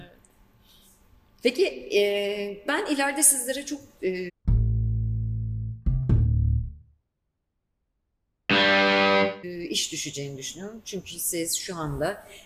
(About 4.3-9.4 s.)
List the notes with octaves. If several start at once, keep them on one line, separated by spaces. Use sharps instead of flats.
A1
C3
D1
G2 G3